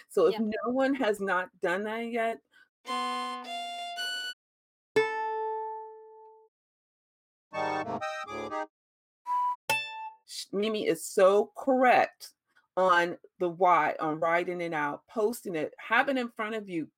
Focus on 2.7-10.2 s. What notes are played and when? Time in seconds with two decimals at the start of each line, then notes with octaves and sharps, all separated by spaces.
2.86 B3 C6
3.46 F5
3.97 F#6
4.96 A4
7.53 G#2 D#3 G3 D#4 A5 C#6
7.84 D#2 G#2 C3 A3 A#3
8.01 D#5 G5 D#6 E6
8.27 D2 A2 G#4 D6
8.50 D#4 G4 G#4
9.27 B5
9.70 A5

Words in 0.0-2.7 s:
So if yeah. no one has not done that yet